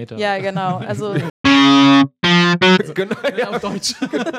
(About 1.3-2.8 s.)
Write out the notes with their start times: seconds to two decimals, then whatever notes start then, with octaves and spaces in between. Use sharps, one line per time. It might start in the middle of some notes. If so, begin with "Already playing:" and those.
1.45 C#3
2.24 F3
2.62 F#3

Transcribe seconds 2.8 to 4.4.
Genau, ja, auf Deutsch.